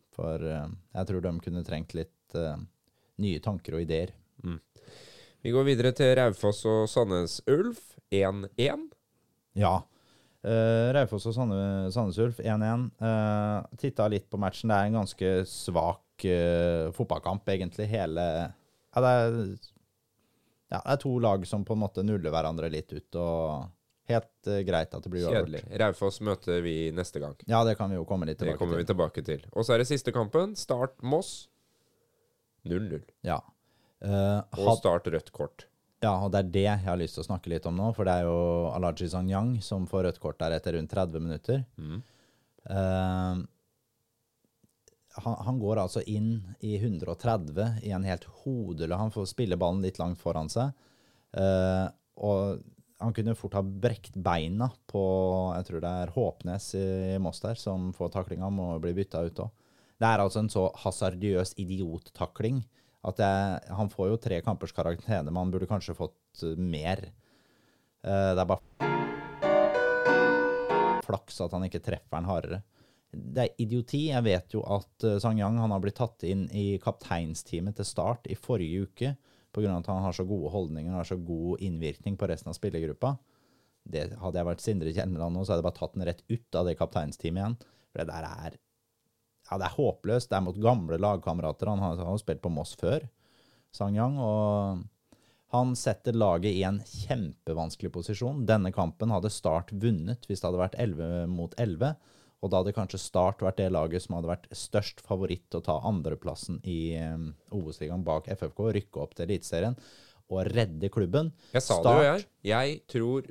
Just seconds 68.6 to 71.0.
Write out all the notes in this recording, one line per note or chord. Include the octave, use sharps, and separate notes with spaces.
D3 F3 A#3 F4 G#4
D#3 G#3 D#4 F#4 D5
B4
F3 A#3 D4 F#4 B4
D#3 F#3 A#3 F4 G#4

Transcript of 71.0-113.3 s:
flaks at han ikke treffer den hardere. Det er idioti. Jeg vet jo at eh, Sang Yang har blitt tatt inn i kapteinsteamet til start i forrige uke pga. at han har så gode holdninger og har så god innvirkning på resten av spillergruppa. Det Hadde jeg vært Sindre Kjelmeland nå, så hadde jeg bare tatt den rett ut av det kapteinsteamet igjen. For det der er ja, det er håpløst. Det er mot gamle lagkamerater. Han har, har jo spilt på Moss før, Sang Yang. Og han setter laget i en kjempevanskelig posisjon. Denne kampen hadde Start vunnet hvis det hadde vært 11 mot 11. Og da hadde kanskje Start vært det laget som hadde vært størst favoritt til å ta andreplassen i um, Obos-ligaen bak FFK, rykke opp til Eliteserien og redde klubben. Jeg sa det jo, jeg. Jeg tror